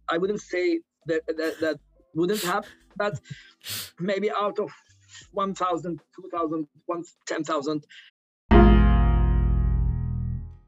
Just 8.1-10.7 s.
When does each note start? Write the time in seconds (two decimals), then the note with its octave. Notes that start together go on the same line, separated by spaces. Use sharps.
8.51 E1 A1 G#2 B3 F4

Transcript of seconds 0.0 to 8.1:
I wouldn't say that that, that wouldn't happen, but maybe out of 1,000, 2,000, 10,000,